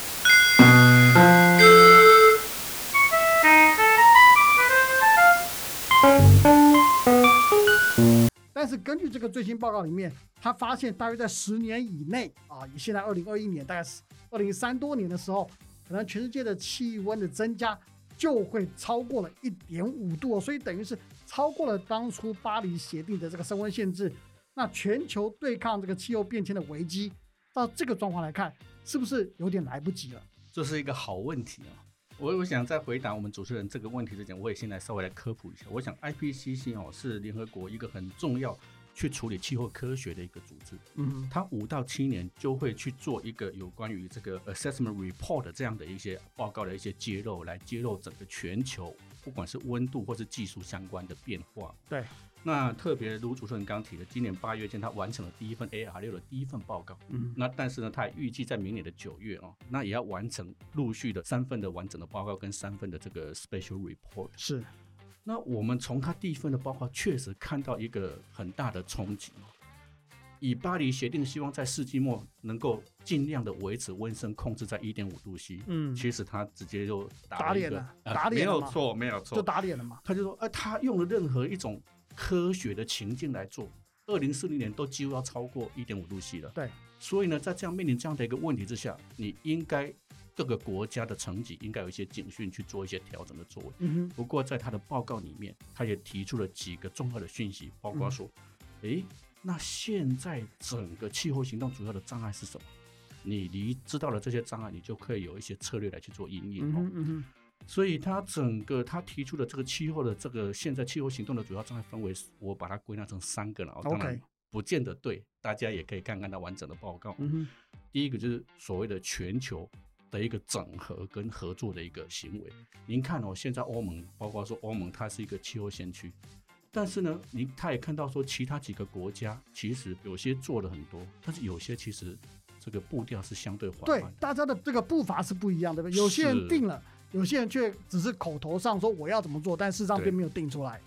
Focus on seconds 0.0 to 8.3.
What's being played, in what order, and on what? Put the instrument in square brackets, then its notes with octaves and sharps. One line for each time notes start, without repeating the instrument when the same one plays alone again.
[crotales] F#6 C7
[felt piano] B2
F3
[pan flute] A4 [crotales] G6 C7
[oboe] C#6
E5
D#4
A4
A#5
B5
D6
B4
C5
C5
A5
F5
[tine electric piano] C6
C#4
G1
D4
C6
B3
D6
G#4
F#6
A#2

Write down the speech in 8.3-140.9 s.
但是根据这个最新报告里面，他发现大约在十年以内啊，以现在二零二一年，大概是二零三多年的时候，可能全世界的气温的增加就会超过了一点五度，所以等于是超过了当初巴黎协定的这个升温限制。那全球对抗这个气候变迁的危机，到这个状况来看，是不是有点来不及了？这是一个好问题啊！我我想在回答我们主持人这个问题之前，我也先来稍微来科普一下。我想 IPCC 哦是联合国一个很重要 去处理气候科学的一个组织，嗯，它五到七年就会去做一个有关于这个 assessment report 这样的一些报告的一些揭露，来揭露整个全球不管是温度或是技术相关的变化。对。那特别如主持人刚提的，今年八月间他完成了第一份 AR 六的第一份报告，嗯，那但是呢，他也预计在明年的九月哦，那也要完成陆续的三份的完整的报告跟三份的这个 special report。是，那我们从他第一份的报告确实看到一个很大的冲击，以巴黎协定希望在世纪末能够尽量的维持温升控制在一点五度 C，嗯，其实他直接就打脸了，打脸没有错，没有错，就打脸了嘛。他就说，哎，他用了任何一种。科学的情境来做，二零四零年都几乎要超过一点五度 C 了。对，所以呢，在这样面临这样的一个问题之下，你应该各个国家的层级应该有一些警讯去做一些调整的作为。嗯哼。不过在他的报告里面，他也提出了几个重要的讯息，包括说，哎，那现在整个气候行动主要的障碍是什么？你离知道了这些障碍，你就可以有一些策略来去做应用。嗯嗯。所以，他整个他提出的这个气候的这个现在气候行动的主要障碍分为，我把它归纳成三个了。当然不见得对，大家也可以看看它完整的报告。嗯第一个就是所谓的全球的一个整合跟合作的一个行为。您看哦，现在欧盟，包括说欧盟，它是一个气候先驱，但是呢，您他也看到说其他几个国家其实有些做了很多，但是有些其实这个步调是相对缓慢。对，大家的这个步伐是不一样的。有些人定了。有些人却只是口头上说我要怎么做，但事实上并没有定出来。